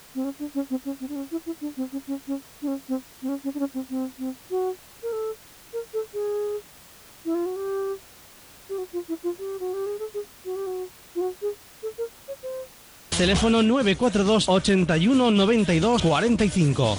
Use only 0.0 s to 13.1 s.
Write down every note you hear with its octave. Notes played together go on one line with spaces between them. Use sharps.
C4
C#4
D4
C#4
C4
C#4
C4
D4
C#4
E4
E4
D4
C4
C#4
C#4
C#4
D4
C#4
C4
C4
C#4
C#4
D4
C#4
C4
C4
C4
F#4
A#4
A4
A#4
A4
G#4
E4
F4
F#4
G4
G4
F#4
F4
E4
F4
G4
F#4
G4
G#4
A4
G#4
F#4
G4
F#4
F4
F#4
G#4
A4
A#4
C#5
C5